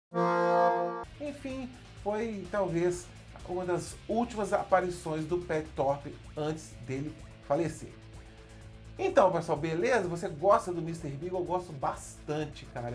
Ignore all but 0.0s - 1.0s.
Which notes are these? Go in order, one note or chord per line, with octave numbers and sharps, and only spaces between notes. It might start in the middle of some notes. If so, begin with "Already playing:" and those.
F3 A#3